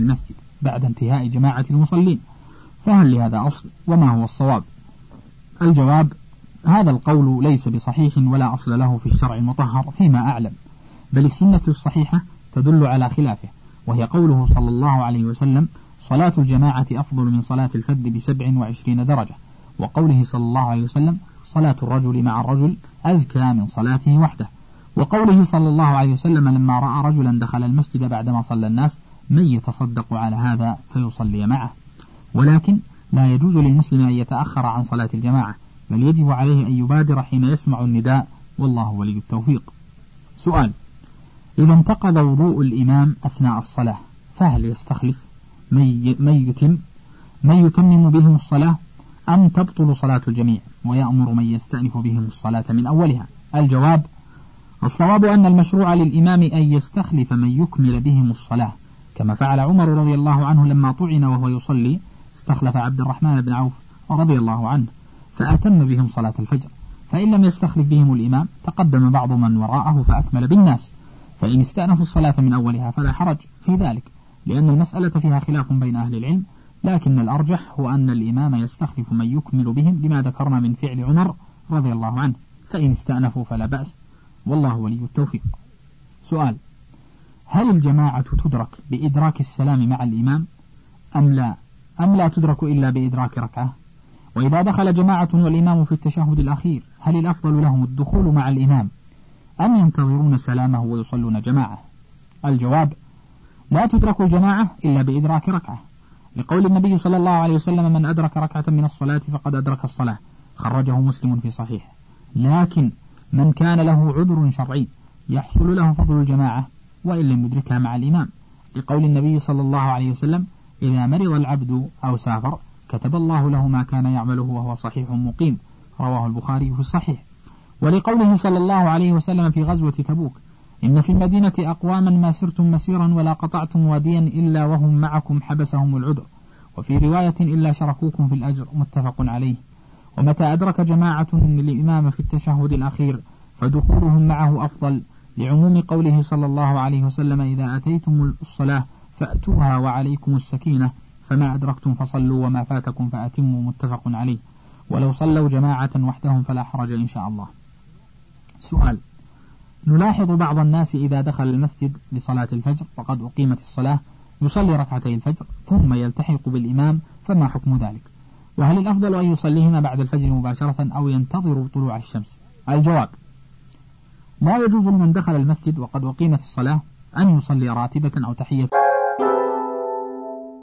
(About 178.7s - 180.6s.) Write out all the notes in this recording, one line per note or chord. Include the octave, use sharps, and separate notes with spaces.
G#4 C5 C#5 F5 G5 G#5
C4 G4 G#4 B4 E5 A5